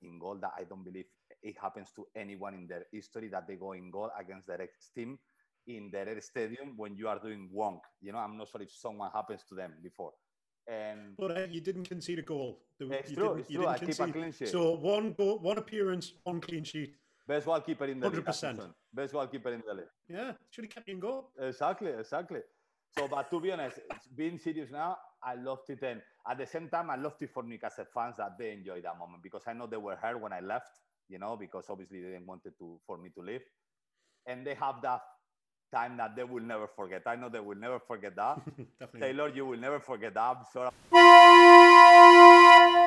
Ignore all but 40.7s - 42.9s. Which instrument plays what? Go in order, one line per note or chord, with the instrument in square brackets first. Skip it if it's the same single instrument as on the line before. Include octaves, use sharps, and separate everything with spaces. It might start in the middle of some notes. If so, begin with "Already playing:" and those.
[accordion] F4 B5